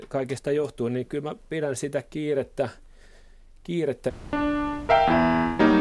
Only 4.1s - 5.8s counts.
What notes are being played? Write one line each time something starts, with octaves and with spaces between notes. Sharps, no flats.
D4
A#4 E5 F5 G5
E2 E4
F#3 G3 A#3 D#4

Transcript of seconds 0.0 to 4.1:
kaikesta johtuu, niin kyllä mä pidän sitä kiirettä, kiirettä